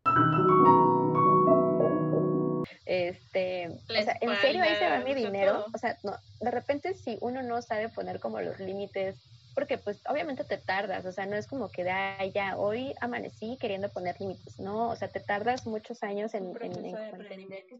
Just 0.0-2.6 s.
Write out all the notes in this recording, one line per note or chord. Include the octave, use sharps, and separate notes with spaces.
E6
D#3 F#6
E6
F#3
C#6
B3
A#5
D#3
D#3
C#6
F#3
B3 E5
D#3
C#5
D#3
F#3 C#5
B3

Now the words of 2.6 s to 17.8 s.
este, o sea, en serio ahí se va mi dinero, o sea, no, de repente si uno no sabe poner como los límites, porque pues obviamente te tardas, o sea, no es como que de ya hoy amanecí queriendo poner límites, no, o sea, te tardas muchos años en, en, en entender qué